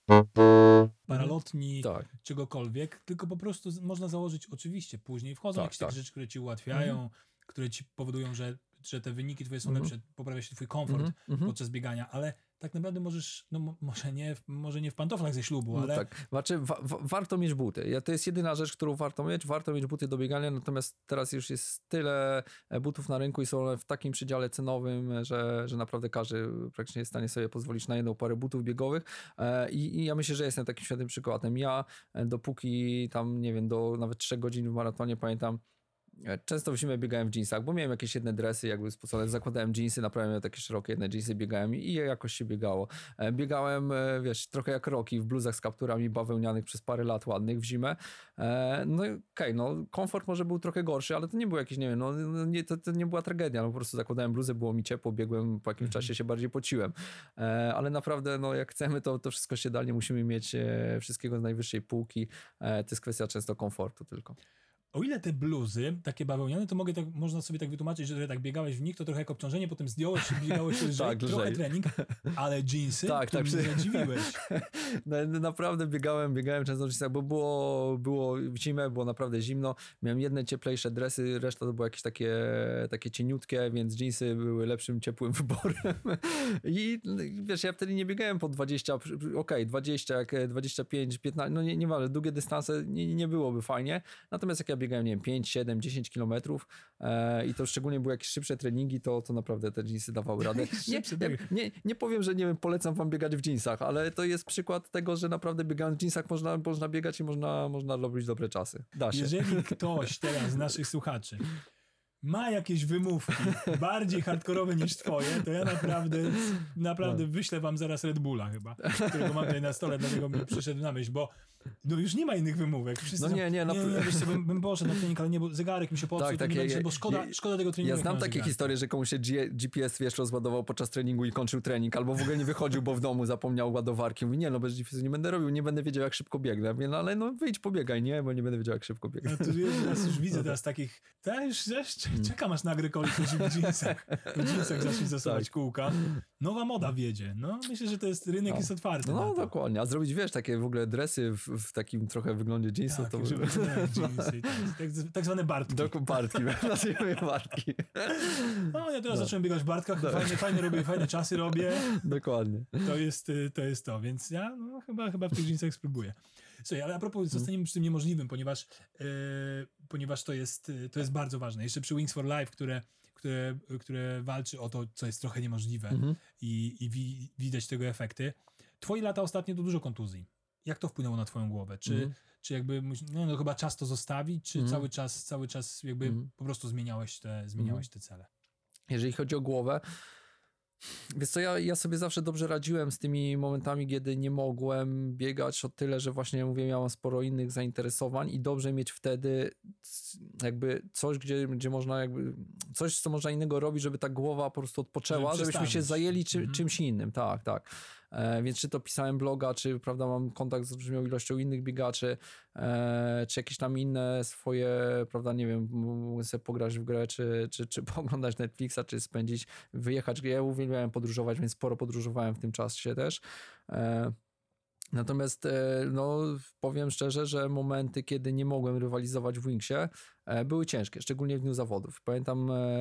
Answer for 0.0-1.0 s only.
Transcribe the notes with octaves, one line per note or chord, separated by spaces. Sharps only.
G#2
A2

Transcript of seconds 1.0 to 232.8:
paralotni, tak. czegokolwiek, tylko po prostu można założyć oczywiście później. Wchodzą tak, jakieś takie tak. rzeczy, które ci ułatwiają, mhm. które ci powodują, że, że te wyniki twoje są mhm. lepsze, poprawia się twój komfort podczas biegania, ale tak naprawdę możesz, no może nie, może nie w pantoflach ze ślubu, no ale... No tak, znaczy wa wa warto mieć buty. To jest jedyna rzecz, którą warto mieć. Warto mieć buty do biegania, natomiast teraz już jest tyle e, butów na rynku i są one w takim przedziale cenowym, że, że naprawdę każdy praktycznie jest w stanie sobie pozwolić na jedną parę butów biegowych e, i, i ja myślę, że jestem takim świetnym przykładem. Ja e, dopóki tam, nie wiem, do nawet 3 godzin w maratonie pamiętam, E, często w zimę biegałem w jeansach, bo miałem jakieś jedne dresy jakby spocone, zakładałem jeansy, naprawdę takie szerokie jedne jeansy, biegałem i jakoś się biegało. E, biegałem, e, wiesz, trochę jak Roki w bluzach z kapturami bawełnianych przez parę lat ładnych w zimę. No okej, okay, no komfort może był trochę gorszy, ale to nie był jakiś, nie wiem, no, no nie, to, to, nie była tragedia, no po prostu zakładałem bluzę, było mi ciepło, biegłem, po jakimś mhm. czasie się bardziej pociłem. Ale naprawdę, no jak chcemy, to, to wszystko się da, nie musimy mieć wszystkiego z najwyższej półki. To jest kwestia często komfortu tylko. O ile te bluzy, takie bawełniane, to mogę tak, można sobie tak wytłumaczyć, że tak biegałeś w nich, to trochę jak obciążenie, potem zdjąłeś i biegałeś lżej, tak, trochę lżej. trening, ale jeansy, tak, tak, mnie zadziwiłeś. No, naprawdę biegałem, biegałem często bo było, było w zimę, było naprawdę zimno, miałem jedne cieplejsze dresy, reszta to były jakieś takie, takie cieniutkie, więc jeansy były lepszym, ciepłym wyborem. I wiesz, ja wtedy nie biegałem po 20, okej, okay, 20, 25, 15, no nie, nie ma, długie dystanse nie, nie byłoby fajnie, natomiast jak ja biegałem, nie wiem, 5, 7, 10 kilometrów e, i to szczególnie były jakieś szybsze treningi, to, to naprawdę te jeansy dawały radę. Nie, nie, nie, powiem, że nie wiem, polecam wam biegać w jeansach, ale to jest przykład tego, że naprawdę biegając w jeansach można, można biegać i można, można robić dobre czasy. Da się. Jeżeli ktoś teraz z naszych słuchaczy ma jakieś wymówki bardziej hardkorowe niż twoje, to ja naprawdę, naprawdę no. wyślę wam zaraz Red Bulla chyba, którego mam tutaj na stole, dlatego mi przyszedł na myśl, bo no już nie ma innych wymówek. Wszyscy no nie, nie. No, nie, nie, wiesz, bym, bym poszedł na trening, ale nie, bo zegarek mi się popsuł, tak, tak, ja, bo szkoda, ja, szkoda tego treningu. Ja znam takie historie, że komuś się G GPS, wiesz, rozładował podczas treningu i kończył trening, albo w ogóle nie wychodził, bo w domu zapomniał ładowarki. Mówi, nie no, bez GPS nie będę robił, nie będę wiedział, jak szybko biegnę. Mówię, no ale no wyjdź, pobiegaj, nie, bo nie będę wiedział, jak szybko biegnę. No, tu, teraz już widzę no, teraz takich, ja już, już czekam aż na agrykolik w jeansach, w jeansach zacznie zasuwać tak. kółka. Nowa moda wiedzie. No, myślę, że to jest, rynek no. jest otwarty. No, dokładnie. A zrobić, wiesz, takie w ogóle dresy w, w takim trochę wyglądzie jeansów, tak, to... Żeby, jeansy, tak, tak zwane bartki. Doku bartki, nazwijmy bartki. No, ja teraz no. zacząłem biegać w bartkach, tak. fajnie, fajnie robię, fajne czasy robię. Dokładnie. To jest y, to, jest to więc ja no, chyba, chyba w tych jeansach spróbuję. Słuchaj, ale a propos, mhm. zostaniemy przy tym niemożliwym, ponieważ, yy, ponieważ to, jest, to jest bardzo ważne. Jeszcze przy Wings for Life, które które, które walczy o to, co jest trochę niemożliwe mhm. i, i wi, widać tego efekty. Twoje lata ostatnie to dużo kontuzji. Jak to wpłynęło na twoją głowę? Czy, mhm. czy jakby, no, no, chyba czas to zostawić, czy mhm. cały czas, cały czas jakby mhm. po prostu zmieniałeś te, zmieniałeś mhm. te cele? Jeżeli chodzi o głowę, Wiesz co, ja, ja sobie zawsze dobrze radziłem z tymi momentami, kiedy nie mogłem biegać o tyle, że właśnie mówię, miałem sporo innych zainteresowań i dobrze mieć wtedy jakby coś, gdzie, gdzie można jakby, coś, co można innego robić, żeby ta głowa po prostu odpoczęła, żeby żebyśmy się zajęli czy, mhm. czymś innym, tak, tak. E, więc czy to pisałem bloga, czy prawda, mam kontakt z olbrzymią ilością innych biegaczy, e, czy jakieś tam inne swoje, prawda, nie wiem, mogę sobie pograć w grę, czy, czy, czy pooglądać Netflixa, czy spędzić, wyjechać. Ja uwielbiałem podróżować, więc sporo podróżowałem w tym czasie też. E, Natomiast no, powiem szczerze, że momenty, kiedy nie mogłem rywalizować w Wingsie, były ciężkie, szczególnie w dniu zawodów. Pamiętam,